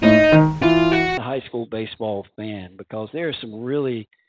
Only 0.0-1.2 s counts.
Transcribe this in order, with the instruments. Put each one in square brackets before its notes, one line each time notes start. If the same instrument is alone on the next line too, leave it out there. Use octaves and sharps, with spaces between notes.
[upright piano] A2 [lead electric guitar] D#4
[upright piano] D#3
[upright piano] E3 [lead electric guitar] F4
[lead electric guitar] F#4